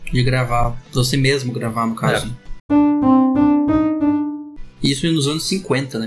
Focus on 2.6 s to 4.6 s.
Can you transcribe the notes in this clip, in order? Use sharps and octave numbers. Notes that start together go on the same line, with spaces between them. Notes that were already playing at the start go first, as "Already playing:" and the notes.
D4
C4
D4
D#4
D4